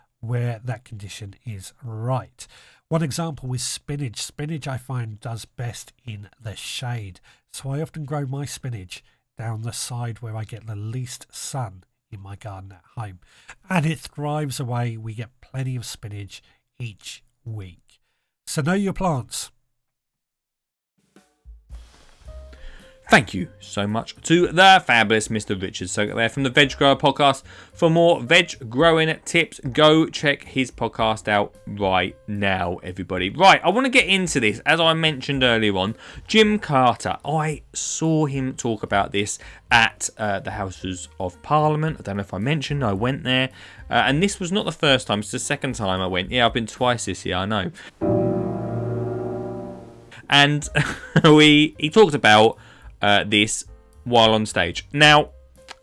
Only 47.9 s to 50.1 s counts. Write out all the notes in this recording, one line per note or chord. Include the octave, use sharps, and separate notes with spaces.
B1 A#2 E3 G3